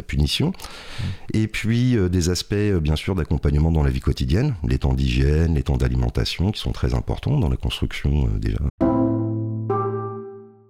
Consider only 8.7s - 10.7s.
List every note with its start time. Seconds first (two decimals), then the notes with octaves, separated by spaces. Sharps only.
8.81 A2 C4 E4
9.70 G4